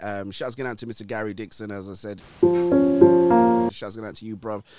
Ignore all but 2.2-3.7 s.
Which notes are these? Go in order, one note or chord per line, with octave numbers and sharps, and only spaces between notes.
F3
C#4
F3
A#3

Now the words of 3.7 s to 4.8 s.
Shouts going out to you, bro.